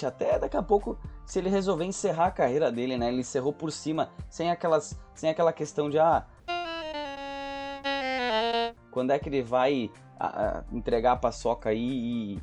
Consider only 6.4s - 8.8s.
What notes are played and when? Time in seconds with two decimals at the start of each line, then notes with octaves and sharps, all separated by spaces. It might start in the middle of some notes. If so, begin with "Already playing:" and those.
6.48 F4
6.65 E4
6.82 D#4
6.93 D4
7.05 C#4
7.17 C#4
7.85 C#4
8.02 C4
8.19 B3
8.30 A3
8.41 A#3
8.53 A#3